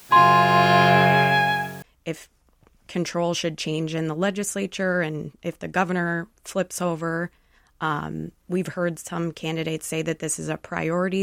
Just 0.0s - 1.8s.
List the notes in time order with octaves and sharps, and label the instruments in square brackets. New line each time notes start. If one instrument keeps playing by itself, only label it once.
[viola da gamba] F#2 C#3 [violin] F4 [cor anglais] G#5 [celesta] C6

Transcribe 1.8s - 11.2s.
if control should change in the legislature and if the governor flips over. Um, we've heard some candidates say that this is a priority.